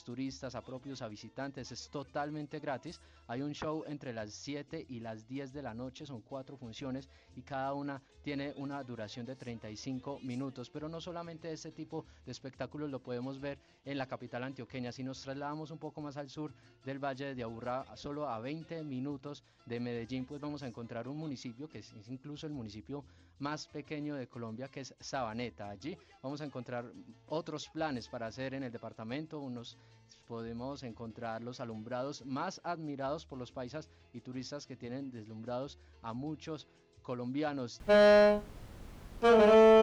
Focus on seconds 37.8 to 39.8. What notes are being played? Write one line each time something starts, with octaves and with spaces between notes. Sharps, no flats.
G#3
A#3
A3
G#3
A3